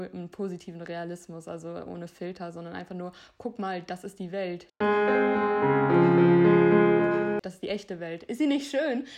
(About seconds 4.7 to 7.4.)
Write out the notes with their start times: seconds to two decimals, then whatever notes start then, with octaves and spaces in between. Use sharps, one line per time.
4.80 G#3
5.08 C4
5.35 G#3
5.62 C#3
5.90 F3
6.18 F3
6.45 G#3
6.71 G#3
6.99 G#3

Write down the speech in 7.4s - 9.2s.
das ist die echte Welt. Ist sie nicht schön?